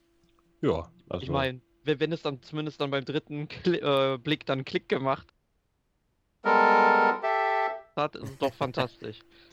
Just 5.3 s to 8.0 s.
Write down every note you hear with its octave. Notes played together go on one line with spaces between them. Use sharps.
G3 G#3 B3 A4 A#4
G4 A4 E5